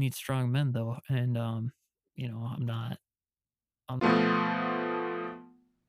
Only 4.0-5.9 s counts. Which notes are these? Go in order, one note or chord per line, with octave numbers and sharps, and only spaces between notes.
B2 F3 A3 B3 F4